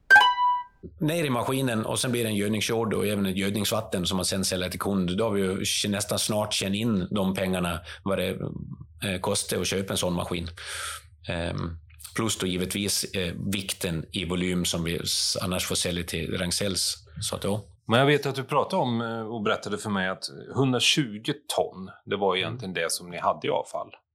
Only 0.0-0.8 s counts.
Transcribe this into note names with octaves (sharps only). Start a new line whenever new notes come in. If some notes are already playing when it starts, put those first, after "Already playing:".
G6
G#5
B5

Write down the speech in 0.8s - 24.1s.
ner i maskinen och sen blir det en gödningsjord och även ett gödningsvatten som man sen säljer till kund. Då har vi ju nästan snart känt in de pengarna, vad det eh, kostar att köpa en sån maskin. Eh, plus då givetvis eh, vikten i volym som vi annars får sälja till Ragn-Sells. Men jag vet att du pratade om eh, och berättade för mig att 120 ton, det var egentligen det som ni hade i avfall.